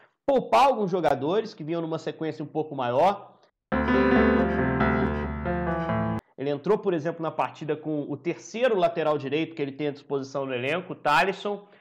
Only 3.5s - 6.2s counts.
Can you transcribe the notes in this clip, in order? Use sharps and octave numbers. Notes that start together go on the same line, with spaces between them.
D2 C4
B3
G3 C4
B3
D2 A3
F3 G3
C3
D2
D2
D2
F3
E3
A2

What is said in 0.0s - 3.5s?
Poupar alguns jogadores que vinham numa sequência um pouco maior.